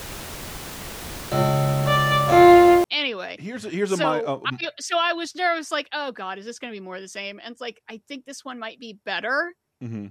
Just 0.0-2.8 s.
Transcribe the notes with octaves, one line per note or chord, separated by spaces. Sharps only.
C#2
D5
F2 F4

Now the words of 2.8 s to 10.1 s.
Anyway, Here's a, here's a so, my. Uh, I, so I was nervous, like, oh god, is this going to be more of the same? And it's like, I think this one might be better, mhm.